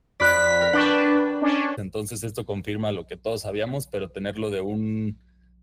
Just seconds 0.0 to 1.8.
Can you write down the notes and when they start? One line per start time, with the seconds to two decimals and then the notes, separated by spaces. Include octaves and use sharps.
0.20 F2 D5 B5 F#6 B6
0.61 A#4
0.73 D4 B4 F#5 G5 C#6
1.42 C#4 D4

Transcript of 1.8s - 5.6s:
entonces esto confirma lo que todos sabíamos, pero tenerlo de un